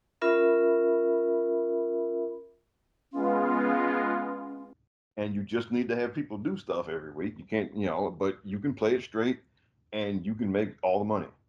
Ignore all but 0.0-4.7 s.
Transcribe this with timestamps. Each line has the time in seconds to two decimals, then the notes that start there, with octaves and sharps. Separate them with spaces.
0.21 C#4 F4 A#4 E5 B5
3.13 G#3 B3 C#4 F4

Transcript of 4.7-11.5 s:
And you just need to have people do stuff every week. You can't you know but you can play it straight and you can make all the money.